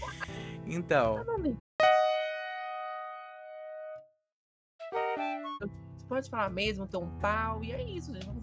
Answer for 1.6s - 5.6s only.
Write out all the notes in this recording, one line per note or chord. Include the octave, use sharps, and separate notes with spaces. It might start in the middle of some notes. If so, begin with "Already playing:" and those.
D#5 F#5
E5
G4 A#4 D#5 F#5
D4 E5 G5 A5
C#6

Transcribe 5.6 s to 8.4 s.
Você pode falar mesmo, ter um pau, e é isso, gente. Vamos